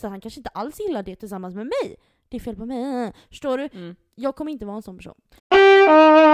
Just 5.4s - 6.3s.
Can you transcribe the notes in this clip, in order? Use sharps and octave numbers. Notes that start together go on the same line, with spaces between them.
G4
D#4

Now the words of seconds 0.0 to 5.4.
sig att han kanske inte alls gillar det tillsammans med mig. Det är fel på mig. Förstår du? Mm. Jag kommer inte vara en sån person.